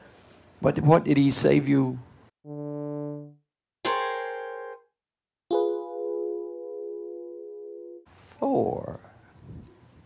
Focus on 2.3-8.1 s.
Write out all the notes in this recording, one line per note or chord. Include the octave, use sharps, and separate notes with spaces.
D3
G#4 A#4 C5 C#5 G5 A5
F4 G#4 B4